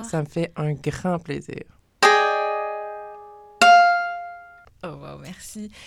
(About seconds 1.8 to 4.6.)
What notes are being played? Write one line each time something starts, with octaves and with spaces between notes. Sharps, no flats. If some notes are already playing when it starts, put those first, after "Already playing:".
G#4 D5 D#5 G5
F5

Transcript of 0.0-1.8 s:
Ça me fait un grand plaisir.